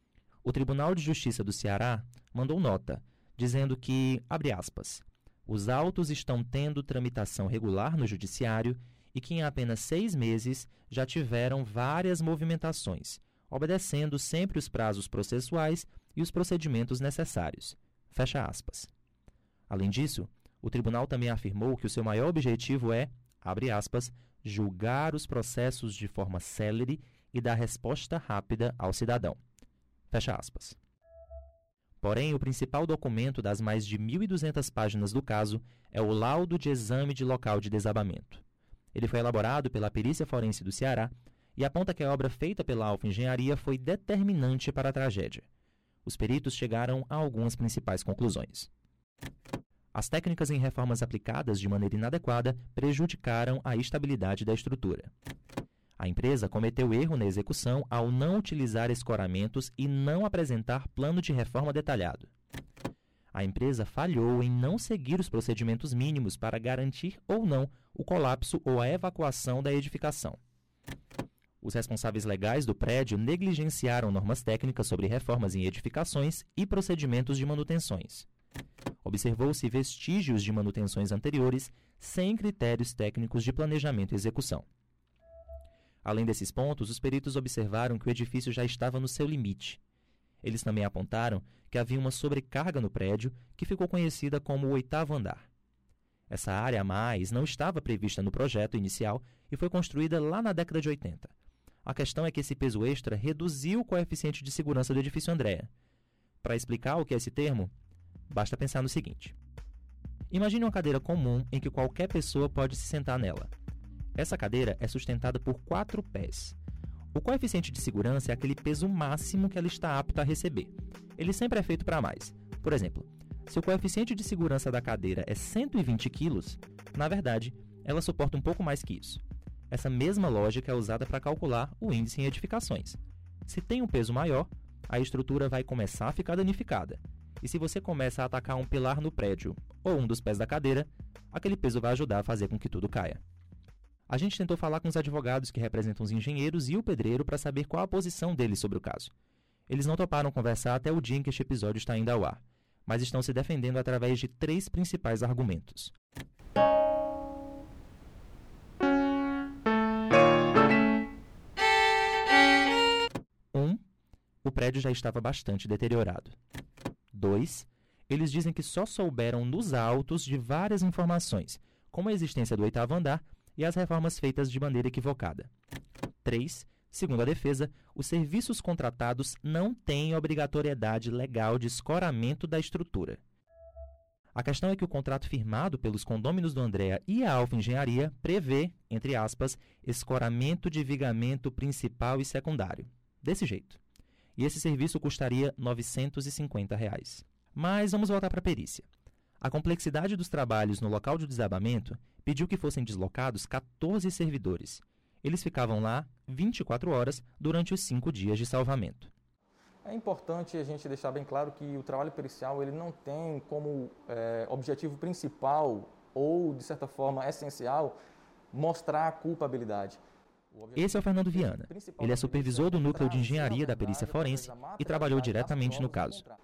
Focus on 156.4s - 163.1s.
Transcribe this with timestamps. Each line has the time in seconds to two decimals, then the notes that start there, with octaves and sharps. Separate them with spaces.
156.56 C#4 D#4
158.80 C#4 F#4
159.66 A3 A4
160.11 A#2 D#3 F4 C#5 C#6 D#7
160.54 A2 C#3 A3 A4 D5 E6
160.69 A3 C#4 B6 E7
161.57 G4 A4
162.26 C#4 G4
162.68 A#4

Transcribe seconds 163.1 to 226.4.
1. Um, o prédio já estava bastante deteriorado. 2. Eles dizem que só souberam nos autos de várias informações, como a existência do oitavo andar e as reformas feitas de maneira equivocada. 3. Segundo a defesa, os serviços contratados não têm obrigatoriedade legal de escoramento da estrutura. A questão é que o contrato firmado pelos condôminos do Andréa e a Alfa Engenharia prevê, entre aspas, escoramento de vigamento principal e secundário. Desse jeito e esse serviço custaria 950 reais. Mas vamos voltar para a perícia. A complexidade dos trabalhos no local de desabamento pediu que fossem deslocados 14 servidores. Eles ficavam lá 24 horas durante os cinco dias de salvamento. É importante a gente deixar bem claro que o trabalho pericial ele não tem como é, objetivo principal ou, de certa forma, essencial mostrar a culpabilidade. Esse é o Fernando Viana. Ele é supervisor do núcleo de engenharia da perícia forense e trabalhou diretamente no caso.